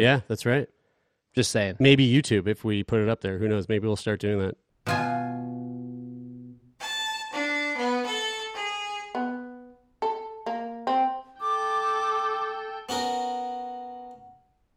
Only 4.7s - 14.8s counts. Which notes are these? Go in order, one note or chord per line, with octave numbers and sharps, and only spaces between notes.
B2 F4 G#5
A5
D4
B3
A4
G#4
B3
A4
A#3
C4
A4 G5 D6
B3 C#4 F#4 A#4